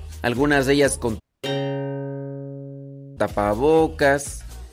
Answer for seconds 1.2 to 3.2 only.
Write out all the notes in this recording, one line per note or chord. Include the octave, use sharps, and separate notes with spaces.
C#3 G5 A#5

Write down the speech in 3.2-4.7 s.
tapabocas,